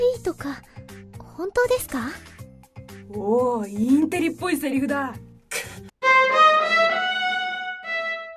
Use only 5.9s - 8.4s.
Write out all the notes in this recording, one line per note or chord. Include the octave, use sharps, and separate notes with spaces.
C5
D#5
E5
F#5
E5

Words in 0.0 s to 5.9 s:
いとか、本当ですか？おおインテリっぽいセリフだ。